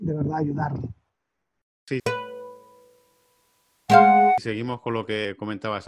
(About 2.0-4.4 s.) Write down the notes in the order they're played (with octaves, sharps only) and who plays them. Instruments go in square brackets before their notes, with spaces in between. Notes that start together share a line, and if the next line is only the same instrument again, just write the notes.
[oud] B4
[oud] G#3 C5 F5 [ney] F#5